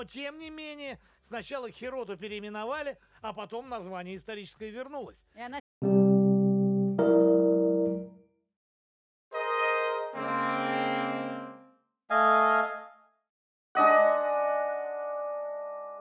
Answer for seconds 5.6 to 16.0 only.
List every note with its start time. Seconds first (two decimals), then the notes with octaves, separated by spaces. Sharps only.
5.82 C3 G3 G4
6.98 F#3 G#3 E4 A#4 D5
9.34 G#4 A#4 C5 D#5
10.16 C#3 G#3 A#3 C4
12.10 A3 D#5 F5 G#5
13.75 G#3 D4 D#5 F#5